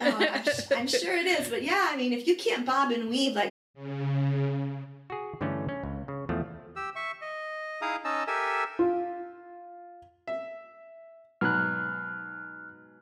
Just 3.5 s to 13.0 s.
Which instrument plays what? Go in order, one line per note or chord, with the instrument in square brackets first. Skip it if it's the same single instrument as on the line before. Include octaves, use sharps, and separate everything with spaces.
[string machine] C#3
[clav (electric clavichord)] F#4 G#4
G2 D3 E3 A3 C#4
C#4
C#2
C#3
E2 F3 A3
[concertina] G4 E6
E5 C#6
D#5
D#4 E4 G#4 F5 A#5 D#6
C#4 D#4 D#5 A5 E6
G4 A4 A#4 E5 G#5 E6
[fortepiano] F4
E5
[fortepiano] G#2 B2 F#3 [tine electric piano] F6 F#6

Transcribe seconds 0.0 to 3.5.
Oh, I'm, I'm sure it is, but yeah, I mean, if you can't bob and weave like